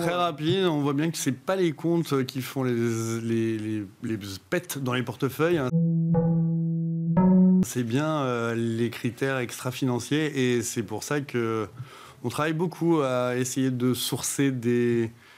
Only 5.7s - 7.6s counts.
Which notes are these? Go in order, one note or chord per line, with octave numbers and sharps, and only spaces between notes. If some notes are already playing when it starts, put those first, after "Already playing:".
Already playing: E3
E3
F#3